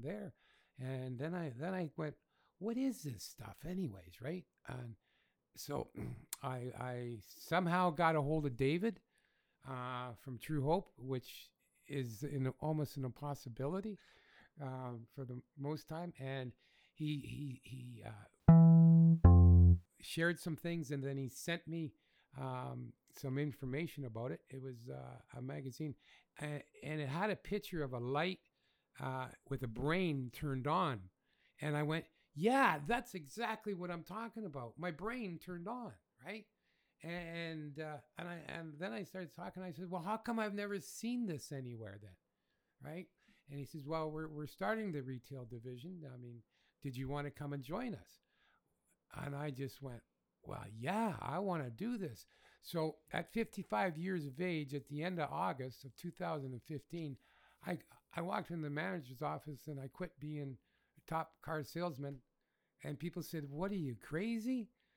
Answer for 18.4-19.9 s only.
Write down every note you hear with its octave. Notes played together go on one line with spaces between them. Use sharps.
E3
F2